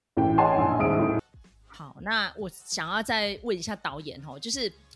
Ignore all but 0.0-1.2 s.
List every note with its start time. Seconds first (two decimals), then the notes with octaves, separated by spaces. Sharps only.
0.17 A1 A2 E3 G5
0.38 C#5 D#5 F#5 G#5 A5 C6
0.58 A#1
0.79 D#1 G#2 E5 D#6 D7
0.99 A2